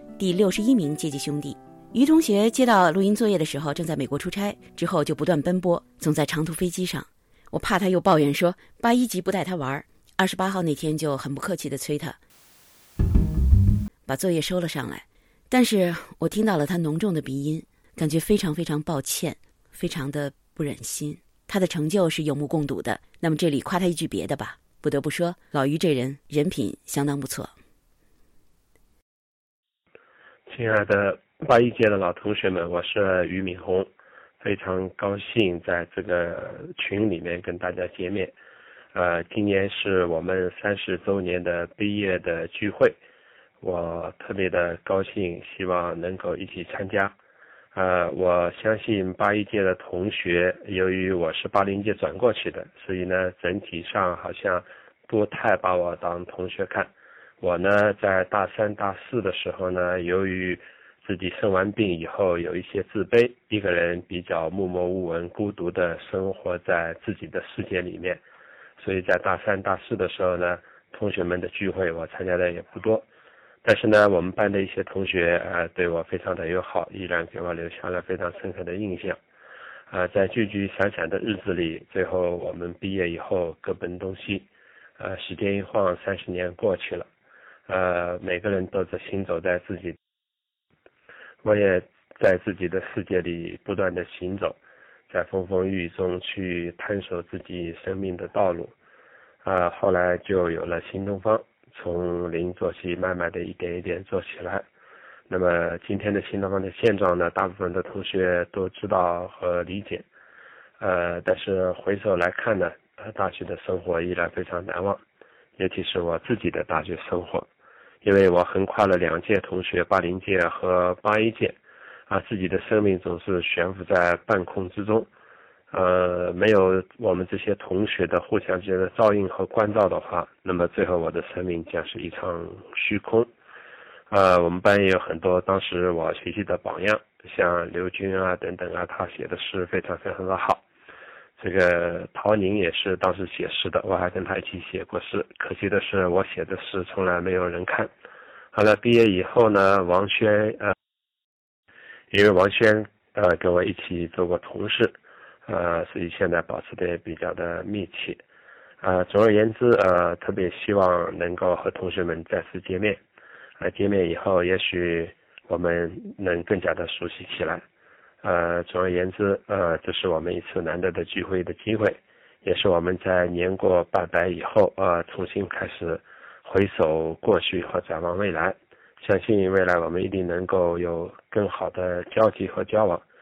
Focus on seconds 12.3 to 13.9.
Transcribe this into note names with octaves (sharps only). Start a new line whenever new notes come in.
F2
D#3
C2
G2
G#3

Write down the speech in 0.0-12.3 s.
第六十一名阶级兄弟。于同学接到录音作业的时候，正在美国出差，之后就不断奔波，总在长途飞机上。我怕他又抱怨说八一级不带他玩。二十八号那天就很不客气地催他